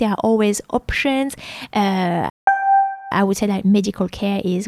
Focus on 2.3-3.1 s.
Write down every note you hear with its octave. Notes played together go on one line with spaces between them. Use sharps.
G5